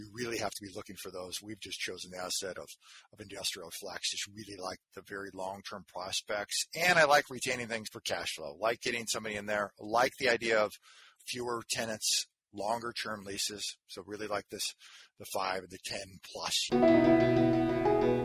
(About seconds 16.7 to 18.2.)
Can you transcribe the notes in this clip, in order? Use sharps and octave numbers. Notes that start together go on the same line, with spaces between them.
B3 F#4
E4
B2
D#4
B3 E4
B2
B3
B2
E4 F#4
F#4 G#4
B2 B4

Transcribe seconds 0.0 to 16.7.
you really have to be looking for those. We've just chosen the asset of, of industrial flex. Just really like the very long-term prospects. And I like retaining things for cash flow, like getting somebody in there, like the idea of fewer tenants longer term leases. So really like this, the five, the 10 plus